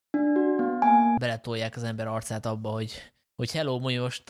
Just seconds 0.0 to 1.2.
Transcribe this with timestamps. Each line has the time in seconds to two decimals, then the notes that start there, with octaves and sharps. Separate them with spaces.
0.14 D4
0.36 F#4
0.59 B3
0.82 A#3 G#5